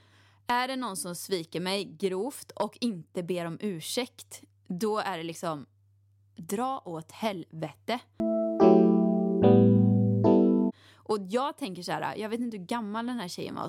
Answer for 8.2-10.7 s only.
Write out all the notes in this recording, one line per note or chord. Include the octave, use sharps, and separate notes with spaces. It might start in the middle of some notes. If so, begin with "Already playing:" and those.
Already playing: A3 E4 E5
F#3 A3 E4 G4
A2 G3 B3
G3 B3 E4 A4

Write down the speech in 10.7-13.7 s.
Och jag tänker så här, ah, jag vet inte hur gammal den här tjejen var